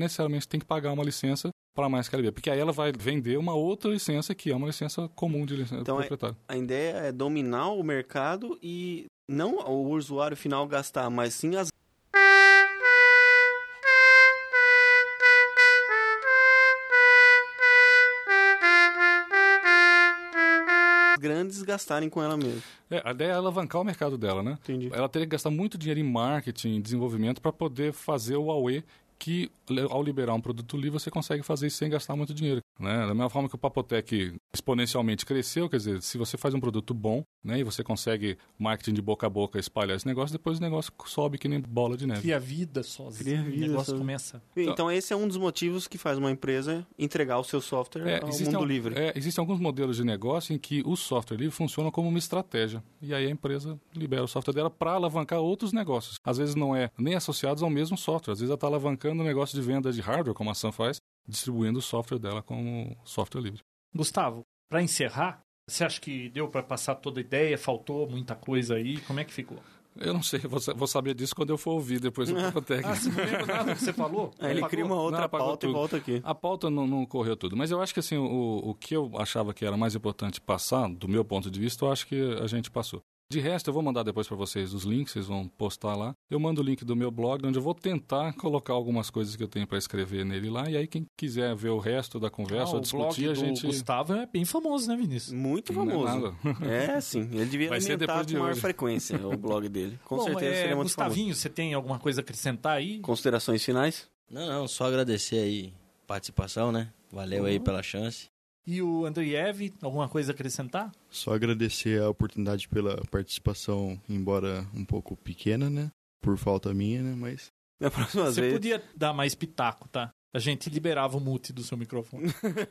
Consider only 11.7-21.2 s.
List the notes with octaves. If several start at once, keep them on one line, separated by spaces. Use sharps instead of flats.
G4
B4
C5
B4
B4
B4
A4
C5
B4
B4
G4
F4
F4
G4
F4
E4
F4